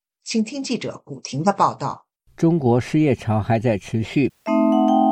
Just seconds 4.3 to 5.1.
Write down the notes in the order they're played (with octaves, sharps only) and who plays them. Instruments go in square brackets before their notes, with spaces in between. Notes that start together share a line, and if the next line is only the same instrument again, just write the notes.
[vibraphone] A3 C4 D#4 E5
F#5
G5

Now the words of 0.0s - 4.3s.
请听记者古婷的报道。中国失业潮还在持续。